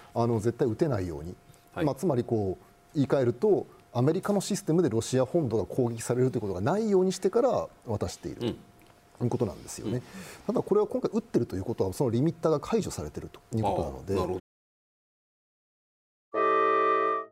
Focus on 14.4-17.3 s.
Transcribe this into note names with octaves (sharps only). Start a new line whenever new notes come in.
A2 A3 G4 D#5 E5 D6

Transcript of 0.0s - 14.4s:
あの絶対撃てないように、はい。まあ、つまりこう言い換えるとアメリカのシステムでロシア本土が攻撃されるということがないようにしてから渡している。と。いうことなんですよね、ただこれは今回撃ってるということはそのリミッターが解除されているということなので